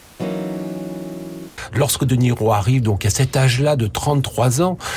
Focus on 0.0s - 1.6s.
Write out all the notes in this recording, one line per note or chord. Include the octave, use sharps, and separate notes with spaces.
E3 F#3 A#3 C#4 D#4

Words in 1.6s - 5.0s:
lorsque De Niro arrive, donc à cet âge-là de 33 ans,